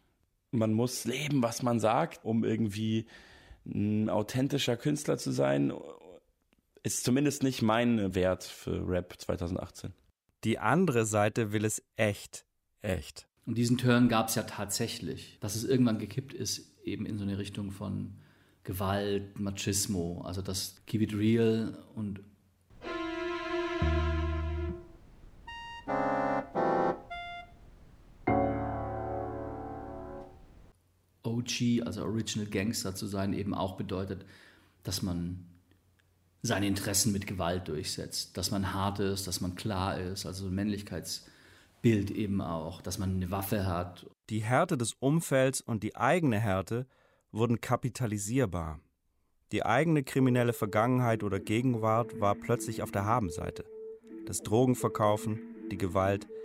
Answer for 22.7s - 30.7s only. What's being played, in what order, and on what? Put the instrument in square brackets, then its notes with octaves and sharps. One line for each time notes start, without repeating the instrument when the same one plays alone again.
[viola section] E4 F4
[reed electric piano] D#2
[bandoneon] A#5
C#3 G#3 C4 D4
B2 E3 F3 G3 A3 C4
F5
[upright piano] D2 A2 C#4 F5 F#5 C7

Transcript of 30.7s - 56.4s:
OG, also Original Gangster zu sein, eben auch bedeutet, dass man seine Interessen mit Gewalt durchsetzt, dass man hart ist, dass man klar ist, also ein Männlichkeitsbild eben auch, dass man eine Waffe hat. Die Härte des Umfelds und die eigene Härte wurden kapitalisierbar. Die eigene kriminelle Vergangenheit oder Gegenwart war plötzlich auf der Habenseite. Das Drogenverkaufen, die Gewalt,